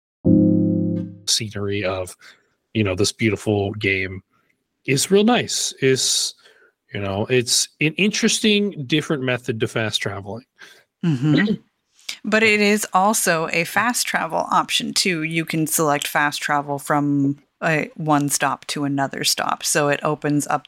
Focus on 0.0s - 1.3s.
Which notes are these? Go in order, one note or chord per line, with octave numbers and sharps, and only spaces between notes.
G#2 F3 C4 D#4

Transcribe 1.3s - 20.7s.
scenery of you know this beautiful game it's real nice it's You know, it's an interesting, different method to fast traveling. hmm but it is also a fast travel option too. You can select fast travel from a one stop to another stop, so it opens up